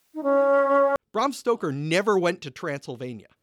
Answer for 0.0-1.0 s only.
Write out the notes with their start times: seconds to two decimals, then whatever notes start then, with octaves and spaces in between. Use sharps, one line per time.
0.14 D#4
0.23 C#4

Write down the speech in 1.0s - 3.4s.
Bram Stoker never went to Transylvania.